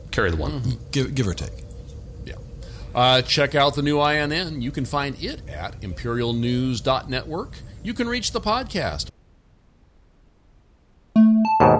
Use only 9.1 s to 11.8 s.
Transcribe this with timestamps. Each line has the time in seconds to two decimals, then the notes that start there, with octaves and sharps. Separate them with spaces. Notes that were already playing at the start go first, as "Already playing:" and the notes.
11.16 A3
11.45 A5
11.60 D#2 G#2 B2 A5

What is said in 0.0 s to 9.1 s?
carry the one. Give, give or take. Yeah. Uh, check out the new INN. You can find it at imperialnews.network. You can reach the podcast.